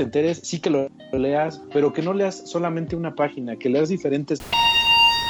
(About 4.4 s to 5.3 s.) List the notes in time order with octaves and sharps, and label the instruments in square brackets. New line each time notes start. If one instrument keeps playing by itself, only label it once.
[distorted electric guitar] A#5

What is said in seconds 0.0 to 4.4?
enteres, sí que lo leas, pero que no leas solamente una página, que leas diferentes